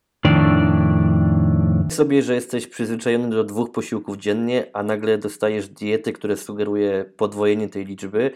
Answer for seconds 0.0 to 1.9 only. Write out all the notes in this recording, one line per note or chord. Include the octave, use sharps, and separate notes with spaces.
F2 A2 D#3 D4 D5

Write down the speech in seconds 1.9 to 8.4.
sobie, że jesteś przyzwyczajony do dwóch posiłków dziennie, a nagle dostajesz dietę, która sugeruje podwojenie tej liczby,